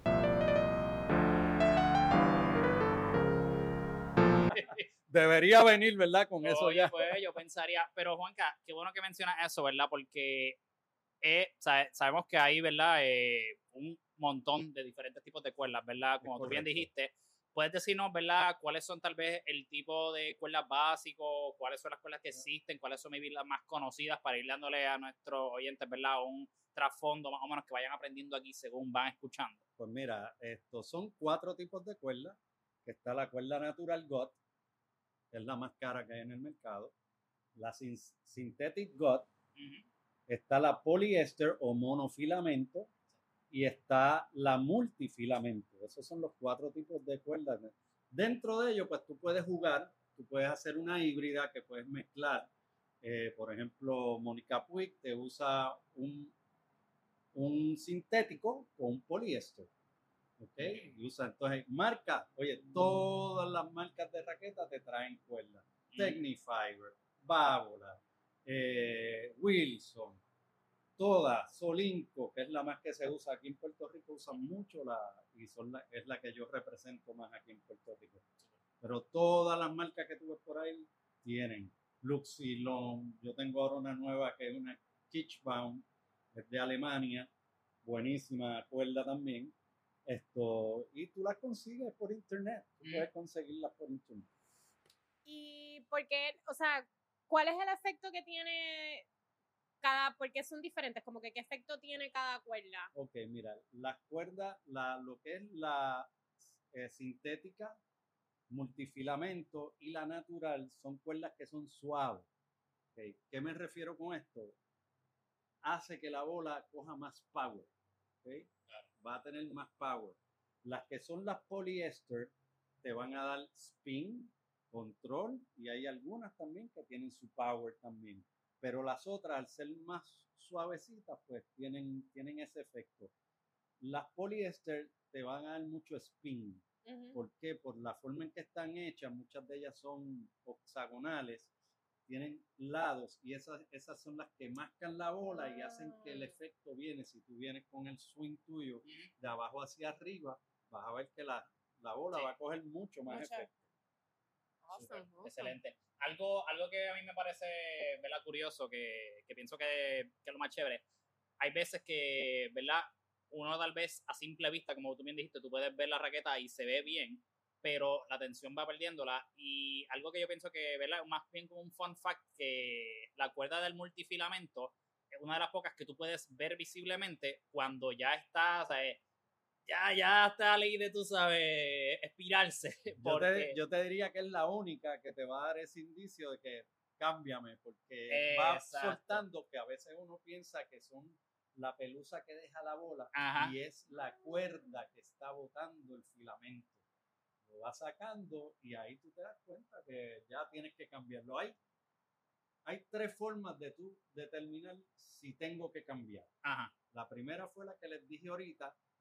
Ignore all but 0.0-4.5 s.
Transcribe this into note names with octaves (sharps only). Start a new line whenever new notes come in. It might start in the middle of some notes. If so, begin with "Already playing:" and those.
C2 A#2 F3 E5
D5
D#5
D5
D#5
D2 D3 F3
E5
F#5
G5
G1 G2 E3 F5
A#4
B4
A4
A4
C#2 C#3 F3 A#4
B1 A#2 F3 A4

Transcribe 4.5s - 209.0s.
Debería venir, ¿verdad? Con eso Oye, ya. pues yo pensaría, pero Juanca, qué bueno que mencionas eso, ¿verdad? Porque eh, sabe- sabemos que hay, ¿verdad? Eh, un montón de diferentes tipos de cuerdas, ¿verdad? Como tú bien dijiste. Puedes decirnos, ¿verdad? ¿Cuáles son tal vez el tipo de cuerdas básicos? ¿Cuáles son las cuerdas que existen? ¿Cuáles son maybe las más conocidas para ir dándole a nuestros oyentes, ¿verdad? Un trasfondo más o menos que vayan aprendiendo aquí según van escuchando. Pues mira, estos son cuatro tipos de cuerdas. Está la cuerda natural GOT, que es la más cara que hay en el mercado. La sin- synthetic GOT, Ujú. está la poliéster o monofilamento y está la multifilamento. Esos son los cuatro tipos de cuerdas. Dentro de ellos, pues tú puedes jugar, tú puedes hacer una híbrida que puedes mezclar. Eh, por ejemplo, Mónica Puig te usa un, un sintético con un poliéster. ¿Ok? Y usa entonces marca. Oye, todas las marcas de raquetas te traen cuerdas. Technifiber, Bávola, eh, Wilson, todas, Solinco, que es la más que se usa aquí en Puerto Rico, usan mucho la, y son la, es la que yo represento más aquí en Puerto Rico. Pero todas las marcas que tú ves por ahí tienen Luxilon, yo tengo ahora una nueva que es una Kitschbaum, es de Alemania, buenísima cuerda también. Esto, y tú las consigues por internet, tú puedes conseguirlas por internet. Y porque, o sea, ¿cuál es el efecto que tiene cada, porque son diferentes, como que qué efecto tiene cada cuerda? Ok, mira, las cuerdas, la, lo que es la eh, sintética, multifilamento y la natural son cuerdas que son suaves. Ok, ¿Qué me refiero con esto? Hace que la bola coja más power. ok, Va a tener más power. Las que son las poliéster te van a dar spin, control y hay algunas también que tienen su power también. Pero las otras, al ser más suavecitas, pues tienen, tienen ese efecto. Las poliéster te van a dar mucho spin. ¿Por qué? Por la forma en que están hechas, muchas de ellas son hexagonales, tienen lados y esas, esas son las que mascan la bola y hacen que el Ah. efecto viene. Si tú vienes con el swing tuyo de abajo hacia arriba, vas a ver que la, la bola Sí. va a coger mucho más Mucho. efecto. Awesome, Súper, awesome. Excelente. Algo, algo que a mí me parece ¿verdad? curioso, que, que pienso que, que es lo más chévere. Hay veces que, ¿verdad? Uno tal vez a simple vista, como tú bien dijiste, tú puedes ver la raqueta y se ve bien, pero la tensión va perdiéndola. Y algo que yo pienso que, ¿verdad? Más bien como un fun fact, que la cuerda del multifilamento es una de las pocas que tú puedes ver visiblemente cuando ya está, ya, ya está ley de, tú sabes, espirarse. Yo te, Porque, yo te diría que es la única que te va a dar ese indicio de que cámbiame, porque va Exacto. soltando que a veces uno piensa que son la pelusa que deja la bola Ajá. y es la cuerda que está botando el filamento. Lo va sacando y ahí tú te das cuenta que ya tienes que cambiarlo. Hay, hay tres formas de tú determinar si tengo que cambiar. Ajá. La primera fue la que les dije ahorita.